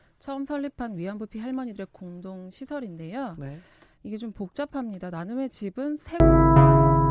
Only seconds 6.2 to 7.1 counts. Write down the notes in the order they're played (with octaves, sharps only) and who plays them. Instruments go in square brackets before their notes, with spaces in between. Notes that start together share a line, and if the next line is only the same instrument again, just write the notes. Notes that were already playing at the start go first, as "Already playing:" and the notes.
Already playing: [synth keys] G#1 C#3 [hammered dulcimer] E4
[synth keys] C#3